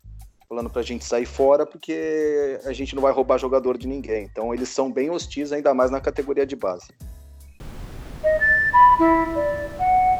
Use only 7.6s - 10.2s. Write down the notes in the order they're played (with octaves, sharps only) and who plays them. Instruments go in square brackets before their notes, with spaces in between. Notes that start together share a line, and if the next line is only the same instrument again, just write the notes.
[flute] D#5
A6
B5
E4
D5
F#5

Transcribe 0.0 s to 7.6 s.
falando pra gente sair fora porque a gente não vai roubar jogador de ninguém. Então eles são bem hostis, ainda mais na categoria de base.